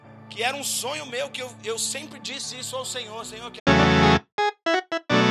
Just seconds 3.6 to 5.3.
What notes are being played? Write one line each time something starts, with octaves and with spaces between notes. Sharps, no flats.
E2 C#3 F#3 A3 C#4
D4
G#4
G#4
E4
F#4
E4
B2 F#3 A3 D4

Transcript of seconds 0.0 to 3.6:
Que era um sonho meu, que eu, eu sempre disse isso ao Senhor, Senhor, que